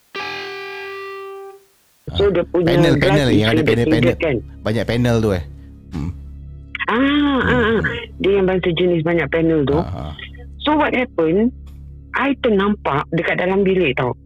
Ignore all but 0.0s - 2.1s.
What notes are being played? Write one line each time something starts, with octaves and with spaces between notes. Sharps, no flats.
G4 G#5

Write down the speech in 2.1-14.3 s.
So dia punya panel panel yang ada panel panel. kan. Banyak panel tu eh. Ah, ah, ah. Dia yang bangsa jenis banyak panel tu. So what happened? I ternampak dekat dalam bilik tau.